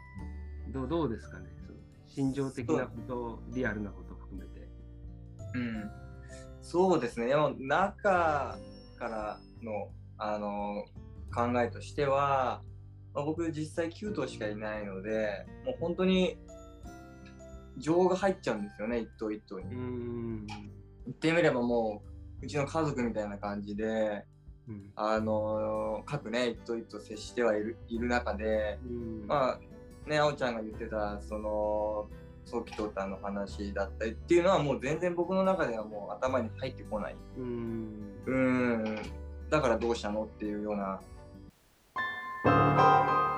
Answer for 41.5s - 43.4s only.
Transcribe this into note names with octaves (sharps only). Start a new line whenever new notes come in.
C6 A6
D1 D3 C5 F5 D#6 E6
A#4 C5 G5 B5 D#6
C6 D#6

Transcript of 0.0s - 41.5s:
どうどうですかね、その心情的なこと、リアルなことを含めて。うん、そうですね、でも中からのあの考えとしては、まあ僕実際9頭しかいないので、もう本当に 情が入っちゃうんですよね、一頭一頭に。うーん。言ってみればもう、うちの家族みたいな感じで、うんあの各ね、一頭一頭接してはいるいる中で、うんまあね、あおちゃんが言ってた、その、早期淘汰の話だったりっていうのはもう全然僕の中ではもう頭に入ってこない。うん。うん。だからどうしたのっていうような